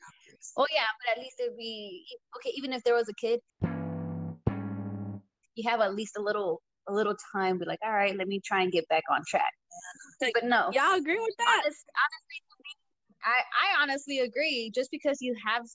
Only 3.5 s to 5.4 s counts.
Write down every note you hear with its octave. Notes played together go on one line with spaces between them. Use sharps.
G2 E3 A#3 C#4
G#2 G3 C#4